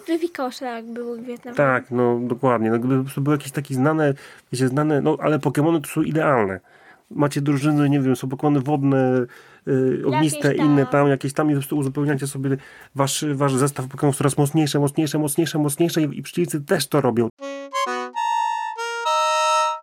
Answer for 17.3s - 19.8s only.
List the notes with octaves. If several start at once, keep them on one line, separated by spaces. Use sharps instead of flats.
C#4
C#5 C6
B3 F#4
A5 A#5
A#4
D#5 A#5 E6